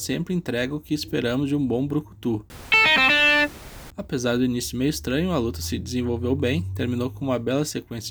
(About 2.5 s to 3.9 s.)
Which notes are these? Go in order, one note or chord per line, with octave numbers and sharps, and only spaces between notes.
A4
D#4
C4
D4